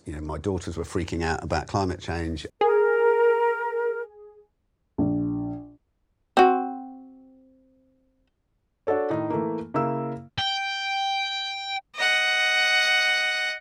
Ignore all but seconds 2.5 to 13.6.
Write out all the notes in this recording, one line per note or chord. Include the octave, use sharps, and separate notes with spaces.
G#4 A#4
A#1
C4 F#4
D4 F#4 A4 C#5
A2 D#3 D#4
E3 A3 A#3
C#3 A#3 E4 E6
G5
D#5 F#5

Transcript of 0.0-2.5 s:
You know, my daughters were freaking out about climate change.